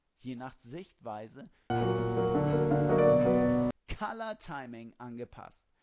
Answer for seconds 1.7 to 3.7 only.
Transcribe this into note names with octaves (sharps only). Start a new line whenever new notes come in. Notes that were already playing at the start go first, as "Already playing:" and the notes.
Already playing: A#2 F#5
F#3 A#3
A#2
F#3 A#3
D3
F#3 A#3
D3 F5
F#3 A#3 D#5
D5
B2
F#3 B3
B2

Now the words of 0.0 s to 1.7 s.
je nach Sichtweise,